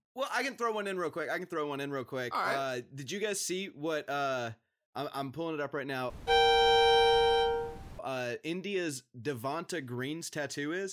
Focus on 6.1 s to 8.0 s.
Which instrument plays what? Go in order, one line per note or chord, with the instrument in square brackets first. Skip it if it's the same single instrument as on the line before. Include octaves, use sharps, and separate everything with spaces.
[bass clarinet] A#4 [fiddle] G5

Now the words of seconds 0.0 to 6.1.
Well, I can throw one in real quick. I can throw one in real quick. All right. Uh, did you guys see what? Uh, I'm, I'm pulling it up right now.